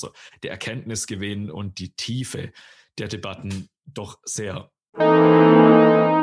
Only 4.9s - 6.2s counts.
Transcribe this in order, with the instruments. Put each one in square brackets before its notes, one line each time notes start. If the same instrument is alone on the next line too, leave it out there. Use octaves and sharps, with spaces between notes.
[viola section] E3 A#3 C4 [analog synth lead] D#4 [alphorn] A4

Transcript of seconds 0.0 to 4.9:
so, der Erkenntnisgewinn und die Tiefe der Debatten doch sehr